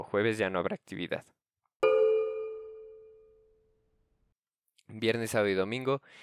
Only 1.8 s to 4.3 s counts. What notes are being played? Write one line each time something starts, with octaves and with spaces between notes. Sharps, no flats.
A4 C5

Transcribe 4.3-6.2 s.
Viernes, sábado y domingo.